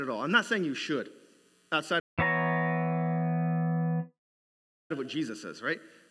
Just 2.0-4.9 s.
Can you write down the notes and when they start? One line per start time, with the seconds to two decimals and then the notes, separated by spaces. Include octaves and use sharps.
2.19 E3 B3 C#5 A#5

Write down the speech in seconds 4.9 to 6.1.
of what Jesus says, right?